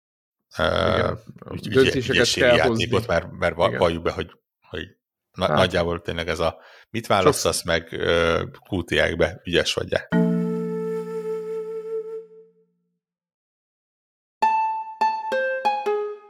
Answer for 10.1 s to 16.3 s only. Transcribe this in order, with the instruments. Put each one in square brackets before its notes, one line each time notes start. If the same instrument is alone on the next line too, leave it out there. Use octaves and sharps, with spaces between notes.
[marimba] F3 A#3 D4 [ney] A4
[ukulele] A5
A5
C5
G#5
G#4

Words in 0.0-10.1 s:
igen. Úgy, Döntéseket kell játékot, hozni. mert, mert Igen. valljuk be, hogy, hogy na, hát. nagyjából tényleg ez a mit választasz meg uh, QTX-be, ügyes vagy -e?